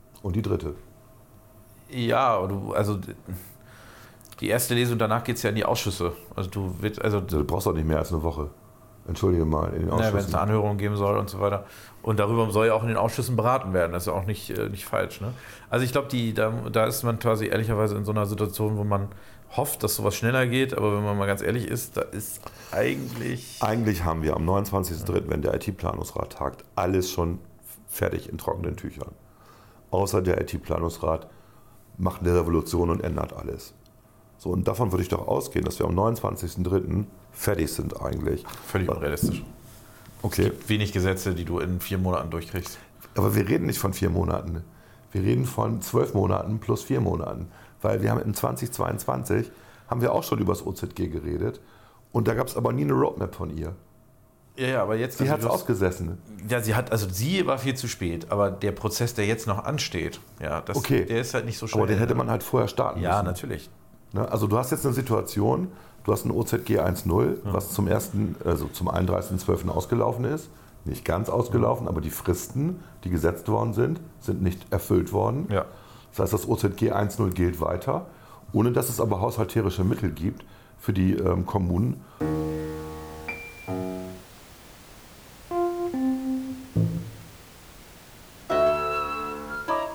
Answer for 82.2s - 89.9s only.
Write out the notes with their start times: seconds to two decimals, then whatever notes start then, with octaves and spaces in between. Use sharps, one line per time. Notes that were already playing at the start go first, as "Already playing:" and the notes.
82.21 D#2
83.28 D7
83.68 F#2
85.51 F4
85.94 C4
86.76 A1
88.50 D2 F#4 D#5 E5 E6
88.66 A4
89.49 F6
89.68 E4 C#5 D#5 A#5 D6